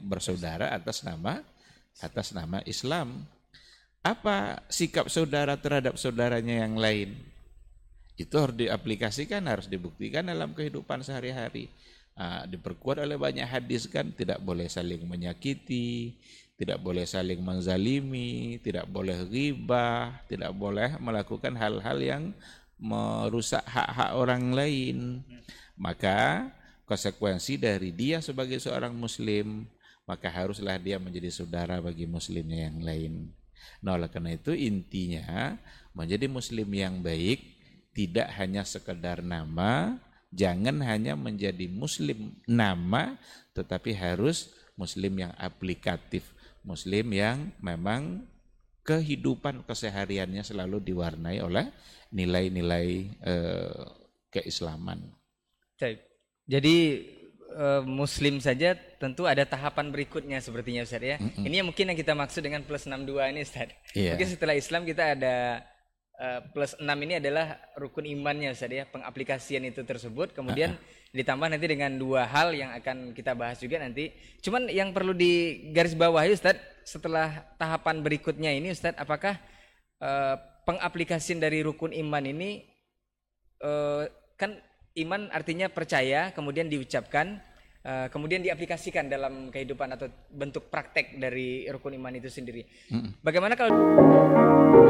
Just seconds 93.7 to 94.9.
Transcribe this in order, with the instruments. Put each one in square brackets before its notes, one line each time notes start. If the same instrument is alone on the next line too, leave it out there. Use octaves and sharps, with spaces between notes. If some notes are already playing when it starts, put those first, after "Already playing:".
Already playing: [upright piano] F3 A#3 D#4 G#4
[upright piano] D#3 [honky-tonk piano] C#4 C#5
[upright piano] A#3 D#4
[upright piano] C3 [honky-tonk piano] A#4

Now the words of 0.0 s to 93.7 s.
bersaudara atas nama atas nama Islam. Apa sikap saudara terhadap saudaranya yang lain? Itu harus diaplikasikan, harus dibuktikan dalam kehidupan sehari-hari. Nah, diperkuat oleh banyak hadis kan, tidak boleh saling menyakiti, tidak boleh saling menzalimi, tidak boleh riba, tidak boleh melakukan hal-hal yang merusak hak-hak orang lain. Maka konsekuensi dari dia sebagai seorang muslim, maka haruslah dia menjadi saudara bagi muslimnya yang lain. Nah oleh karena itu intinya menjadi muslim yang baik tidak hanya sekedar nama, jangan hanya menjadi muslim nama, tetapi harus muslim yang aplikatif, muslim yang memang kehidupan kesehariannya selalu diwarnai oleh nilai-nilai eh, keislaman. Jadi uh, muslim saja tentu ada tahapan berikutnya sepertinya Ustaz ya. Mm -hmm. Ini yang mungkin yang kita maksud dengan plus 62 ini Ustaz. Yeah. Mungkin setelah Islam kita ada uh, plus 6 ini adalah rukun imannya Ustaz ya, pengaplikasian itu tersebut. Kemudian uh -huh. ditambah nanti dengan dua hal yang akan kita bahas juga nanti. Cuman yang perlu di garis bawah Ustaz, setelah tahapan berikutnya ini Ustaz, apakah uh, pengaplikasian dari rukun iman ini uh, kan iman artinya percaya, kemudian diucapkan, uh, kemudian diaplikasikan dalam kehidupan atau bentuk praktek dari rukun iman itu sendiri. Hmm. Bagaimana kalau